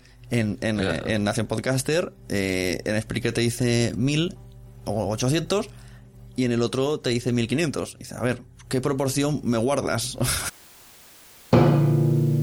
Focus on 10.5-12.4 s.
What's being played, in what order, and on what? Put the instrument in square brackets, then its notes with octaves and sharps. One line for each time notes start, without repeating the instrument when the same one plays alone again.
[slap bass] A#2 D3 E3 F3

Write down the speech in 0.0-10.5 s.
En, en, Claro. en Nación Podcaster, eh, en Spreaker te dice 1000 o 800 y en el otro te dice 1500. Dice, a ver, ¿qué proporción me guardas?